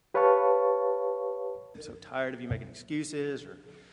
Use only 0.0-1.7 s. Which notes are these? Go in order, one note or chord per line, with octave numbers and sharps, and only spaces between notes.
G4 B4 C#5 F5 A5 C#6